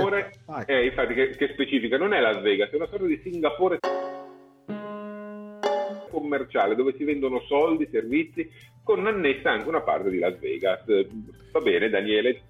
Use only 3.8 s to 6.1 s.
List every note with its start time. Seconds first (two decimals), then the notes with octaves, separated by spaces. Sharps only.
3.84 C#3 F#4 C#5
4.69 G#3
5.63 G#4 D5